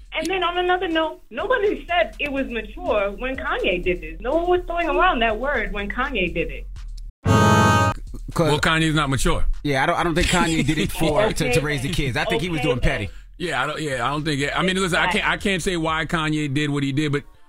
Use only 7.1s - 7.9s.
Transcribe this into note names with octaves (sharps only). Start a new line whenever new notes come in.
C#2 F#2 A2 E3 A3 C4 C#4 D#4